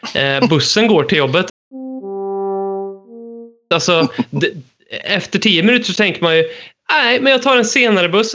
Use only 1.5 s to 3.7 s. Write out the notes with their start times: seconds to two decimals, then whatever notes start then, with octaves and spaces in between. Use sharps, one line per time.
1.72 C4
2.01 G3
3.07 A#3